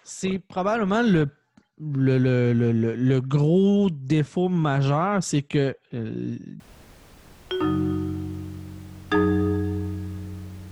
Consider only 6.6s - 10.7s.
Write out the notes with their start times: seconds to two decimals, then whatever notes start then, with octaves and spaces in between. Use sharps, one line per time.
7.51 F#4
7.61 F#2 C#3 F#3 D#4
9.12 F#2 F#3 D#4 G#4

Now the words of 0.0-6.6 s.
C'est probablement le le, le, le, le, gros défaut majeur, c'est que euh,